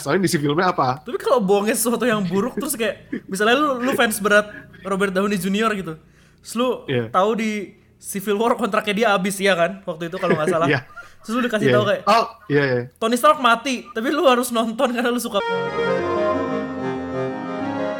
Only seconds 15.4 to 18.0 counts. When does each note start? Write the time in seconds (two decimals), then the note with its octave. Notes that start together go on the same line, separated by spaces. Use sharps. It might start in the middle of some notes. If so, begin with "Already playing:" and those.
Already playing: A#4
15.50 C#3 F#3
15.66 D#2 G#4
15.77 A#4
15.83 C#3 F#3 C5
15.98 F#2 F4
16.14 D#3 G#3
16.30 F#2 C4
16.46 D#3 G#3
16.62 F2
16.78 C3
16.83 F3
16.95 F2
17.12 C3 F3
17.28 G#2
17.43 F3 G#3
17.59 G#2 C#4
17.76 F3 G#3